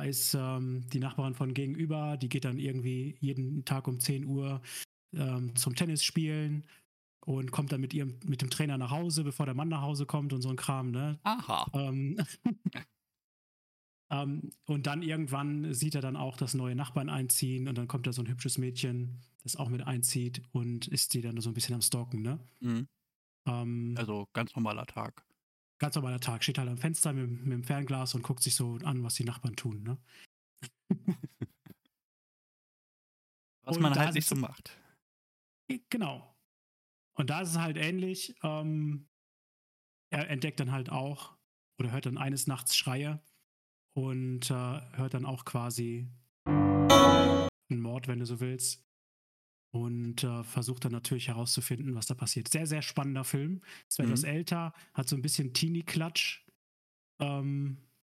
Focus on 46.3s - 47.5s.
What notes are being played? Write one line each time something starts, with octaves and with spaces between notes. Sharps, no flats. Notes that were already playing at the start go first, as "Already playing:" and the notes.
G1 G2 D3
F#2 E3 B3 C#4 E4